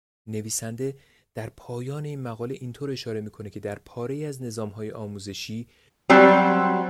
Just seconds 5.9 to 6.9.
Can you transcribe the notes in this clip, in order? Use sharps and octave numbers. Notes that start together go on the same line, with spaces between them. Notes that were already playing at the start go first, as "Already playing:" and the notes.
F#3 G3 C4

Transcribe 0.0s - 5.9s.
نویسنده در پایان این مقاله اینطور اشاره می‌کنه که در پاره از نظامهای آموزشی